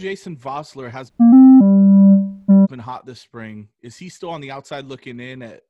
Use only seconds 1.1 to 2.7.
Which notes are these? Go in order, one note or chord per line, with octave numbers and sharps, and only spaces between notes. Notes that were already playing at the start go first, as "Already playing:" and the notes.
A#3
C4
G3
G3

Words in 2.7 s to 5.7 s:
been hot this spring. Is he still on the outside looking in at